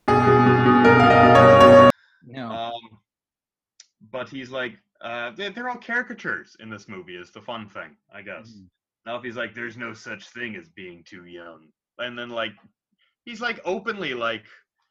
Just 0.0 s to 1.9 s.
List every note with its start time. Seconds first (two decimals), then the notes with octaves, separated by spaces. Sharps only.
0.08 B2 G#4
0.27 B2
0.46 B2
0.66 B2
0.85 B2 A#4
1.00 B2 F5
1.10 D#5
1.23 B2
1.35 C#5
1.42 B2
1.60 B2 C#5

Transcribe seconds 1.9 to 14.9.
No, um but he's like uh they're, they're all caricatures in this movie is the fun thing i guess. If he's like, there's no such thing as being too young, and then like, he's like openly like,